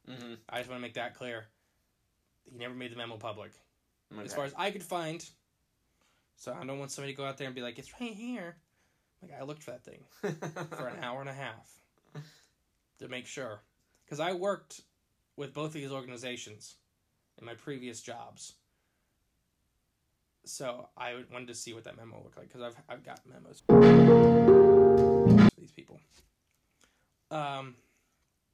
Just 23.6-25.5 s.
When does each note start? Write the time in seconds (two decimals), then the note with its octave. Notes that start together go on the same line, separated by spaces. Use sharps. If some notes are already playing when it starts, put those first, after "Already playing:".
23.69 C#3 F3 A#3 G#4
24.08 A#4
24.48 G4
25.25 A#2 F3 G#3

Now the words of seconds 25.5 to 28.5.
for these people. Um.